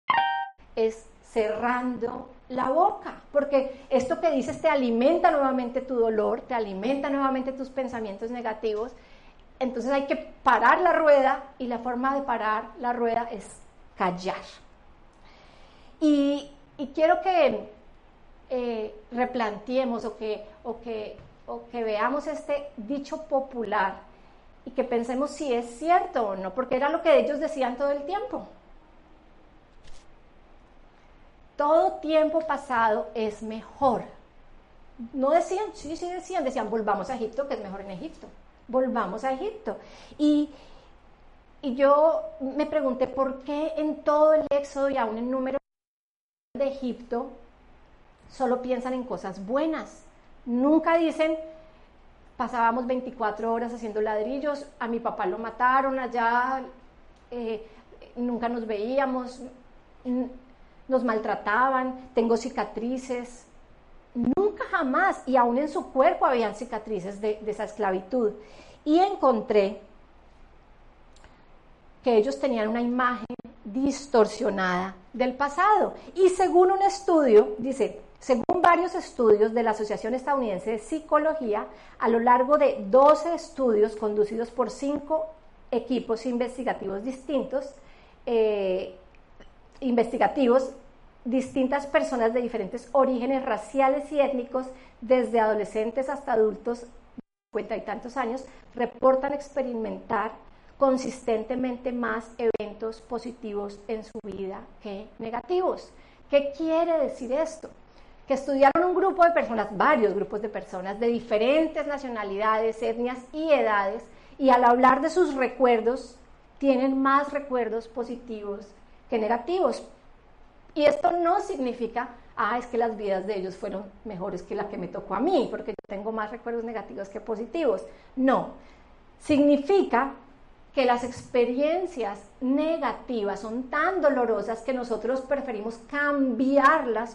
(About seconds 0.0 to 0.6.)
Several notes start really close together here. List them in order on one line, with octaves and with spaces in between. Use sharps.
C6 A#5 G5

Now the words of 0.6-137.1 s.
es cerrando la boca, porque esto que dices te alimenta nuevamente tu dolor, te alimenta nuevamente tus pensamientos negativos. Entonces hay que parar la rueda y la forma de parar la rueda es callar. Y, quiero que eh, replanteemos o que, o, que, o que veamos este dicho popular y que pensemos si es cierto o no, porque era lo que ellos decían todo el tiempo todo tiempo pasado es mejor. No decían, sí, sí decían, decían, volvamos a Egipto, que es mejor en Egipto. Volvamos a Egipto. Y, y yo me pregunté por qué en todo el éxodo y aún en número de Egipto solo piensan en cosas buenas. Nunca dicen, pasábamos 24 horas haciendo ladrillos, a mi papá lo mataron allá, eh, nunca nos veíamos nos maltrataban, tengo cicatrices. Nunca jamás, y aún en su cuerpo habían cicatrices de, esa esclavitud. Y encontré que ellos tenían una imagen distorsionada del pasado. Y según un estudio, dice, según varios estudios de la Asociación Estadounidense de Psicología, a lo largo de 12 estudios conducidos por cinco equipos investigativos distintos, eh, investigativos, distintas personas de diferentes orígenes raciales y étnicos, desde adolescentes hasta adultos de cincuenta y tantos años, reportan experimentar consistentemente más eventos positivos en su vida que negativos. ¿Qué quiere decir esto? Que estudiaron un grupo de personas, varios grupos de personas de diferentes nacionalidades, etnias y edades, y al hablar de sus recuerdos, tienen más recuerdos positivos que negativos. Y esto no significa, ah, es que las vidas de ellos fueron mejores que la que me tocó a mí, porque yo tengo más recuerdos negativos que positivos. No, significa que las experiencias negativas son tan dolorosas que nosotros preferimos cambiarlas